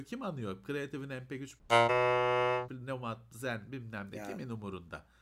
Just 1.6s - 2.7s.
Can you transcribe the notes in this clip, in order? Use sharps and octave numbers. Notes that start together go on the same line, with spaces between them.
A#2
B2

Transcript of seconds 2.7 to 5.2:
bir Nomad, Zen bilmem ne kimin umurunda.